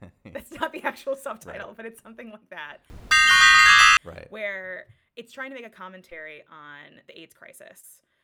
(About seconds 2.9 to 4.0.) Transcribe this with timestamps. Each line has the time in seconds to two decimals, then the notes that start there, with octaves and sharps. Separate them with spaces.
3.11 D#6 G6 A#6 C7 F7
3.27 C#6 F#6 A#6 G7
3.41 D#6 G6 A#6 B6 F7
3.55 D#6 C7
3.66 D6 E6 G#6
3.79 D#6 E6 B6 E7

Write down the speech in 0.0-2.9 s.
That's not the actual subtitle, right. but it's something like that.